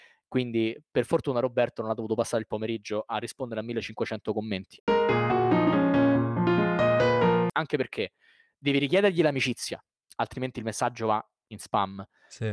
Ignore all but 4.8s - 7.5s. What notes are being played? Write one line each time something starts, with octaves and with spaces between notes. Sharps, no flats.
G#3 A#4
A#2 G#4
A#2 F#4
F3 D#4
D#4
G#3 C#4
A#2 C#4
A#2
F3
F4
G#3
A#2 D#5
A#2 B4
F3 A#4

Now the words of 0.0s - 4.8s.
Quindi, per fortuna, Roberto non ha dovuto passare il pomeriggio a rispondere a 1500 commenti,